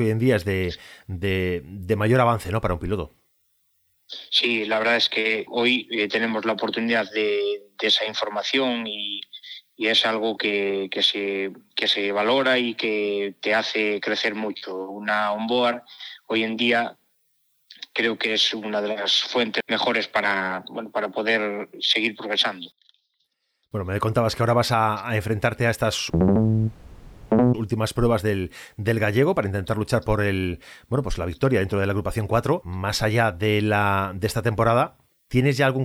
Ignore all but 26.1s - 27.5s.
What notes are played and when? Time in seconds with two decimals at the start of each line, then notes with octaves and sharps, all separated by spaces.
26.14 E2
26.21 F#2
26.28 G2
26.36 A2
27.32 A2
27.39 B2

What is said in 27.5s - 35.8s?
últimas pruebas del, del, gallego para intentar luchar por el, bueno, pues la victoria dentro de la agrupación 4. Más allá de, la, de esta temporada, ¿tienes ya algún